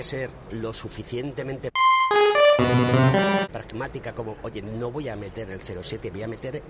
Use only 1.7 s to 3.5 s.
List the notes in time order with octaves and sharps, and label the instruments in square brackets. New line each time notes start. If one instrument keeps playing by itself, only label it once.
[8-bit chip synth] C6
G#4
D5
B2
C3
G3